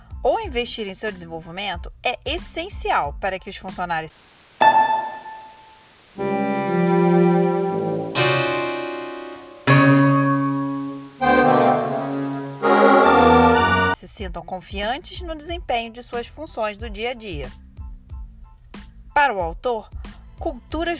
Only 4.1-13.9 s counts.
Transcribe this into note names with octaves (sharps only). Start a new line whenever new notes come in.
A5
C#2 G3
F3
A1
C#4 D#4 F4 F#4 C5 D5
C#3 C#5
D2 D3 B3 C5 G5
B2 D3 A3 A#3 C4
C#3
G#3 C4 C#4 F#4 G#4 A#4
E2 A#3 B3 A#4 A5 D6
F#2 A#5 D6 F#6